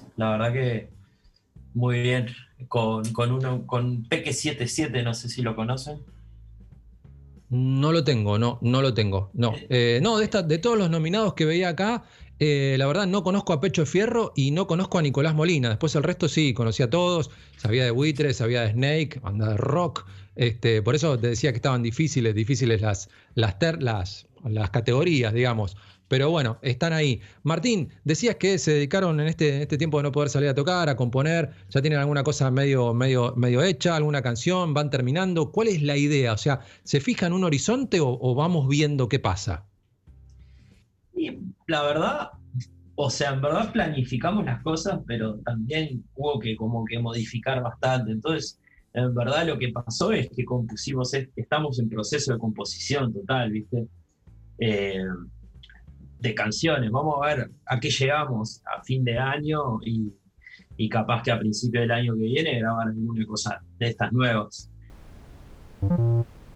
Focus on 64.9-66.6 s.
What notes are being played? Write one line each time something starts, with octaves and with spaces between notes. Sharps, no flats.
G2
F3
A#2